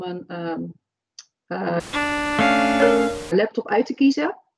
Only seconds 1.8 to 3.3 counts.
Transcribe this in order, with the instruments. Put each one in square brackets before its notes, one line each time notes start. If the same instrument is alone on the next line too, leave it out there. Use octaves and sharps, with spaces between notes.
[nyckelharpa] D4
[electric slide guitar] A3 C#4 [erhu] F5
[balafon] A#4 C#5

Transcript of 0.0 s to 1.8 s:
een um, uh,